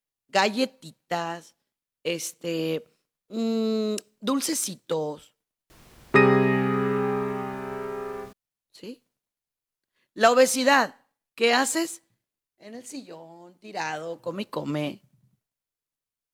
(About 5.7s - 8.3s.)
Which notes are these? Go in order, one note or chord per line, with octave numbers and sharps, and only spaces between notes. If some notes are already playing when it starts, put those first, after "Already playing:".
C3 G3 G#4 D#6 A#6 D#7